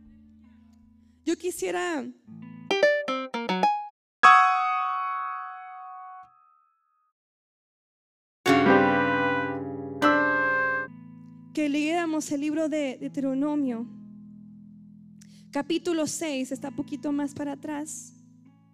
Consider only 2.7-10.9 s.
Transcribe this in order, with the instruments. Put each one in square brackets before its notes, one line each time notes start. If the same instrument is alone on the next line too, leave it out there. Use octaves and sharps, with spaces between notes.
[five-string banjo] G4
D5
C4
A#3
F#3
G#5
[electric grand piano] F#5 C#6 D#6 E6 G#6
[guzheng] G2 C#3 C#5 [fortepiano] F#4
[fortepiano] G3 C4 G4 [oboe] B4
[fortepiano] D4 E6 [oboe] C5 [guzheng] B5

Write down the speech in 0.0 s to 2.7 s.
Yo quisiera